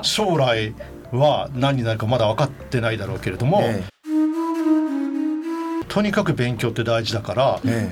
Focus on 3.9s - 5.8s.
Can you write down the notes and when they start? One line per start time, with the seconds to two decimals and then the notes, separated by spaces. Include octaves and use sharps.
4.06 D#4
4.33 E4
4.54 E4
4.60 D#4
4.87 C#4
5.15 D#4
5.42 E4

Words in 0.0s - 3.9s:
将来は何になるかまだ分かってないだろうけれども、ええ。